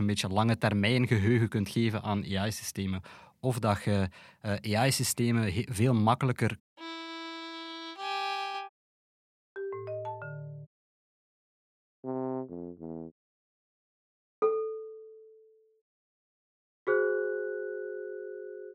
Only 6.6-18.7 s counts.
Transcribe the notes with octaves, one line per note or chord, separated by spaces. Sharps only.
E4
G4 G#5
G4
A2
D#5
A5
D3
C3
F2
E2
A4
F#4 G#4 C5 F#6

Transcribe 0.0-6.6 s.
beetje lange termijn geheugen kunt geven aan AI-systemen. Of dat je eh, AI-systemen veel makkelijker